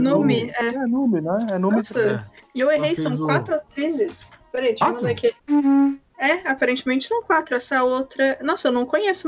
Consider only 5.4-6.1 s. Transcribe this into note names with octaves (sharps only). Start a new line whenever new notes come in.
D4
C#4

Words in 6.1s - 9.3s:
É, aparentemente são quatro. Essa outra. Nossa, eu não conheço